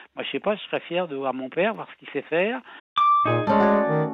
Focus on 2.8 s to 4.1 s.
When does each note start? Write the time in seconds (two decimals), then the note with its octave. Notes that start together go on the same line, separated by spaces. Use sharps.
2.98 D6
3.26 A#2 D#4 G#4
3.47 G#3 A3 C#4 D5
3.60 F#4 C#5
3.88 D#3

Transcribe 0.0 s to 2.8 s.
moi, je sais pas, je serais fier de voir mon père, voir ce qu'il sait faire.